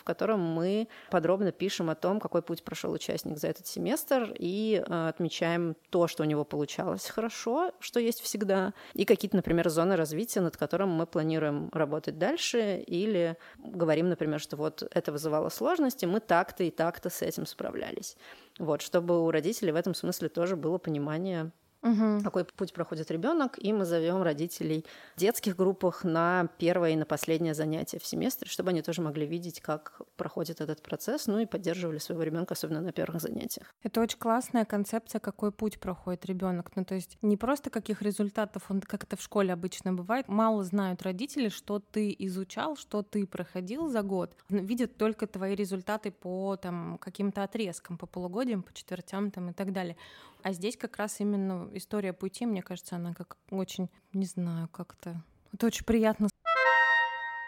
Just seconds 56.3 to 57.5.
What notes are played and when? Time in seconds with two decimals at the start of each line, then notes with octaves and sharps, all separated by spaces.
56.46 E5
56.56 C5
56.65 A#5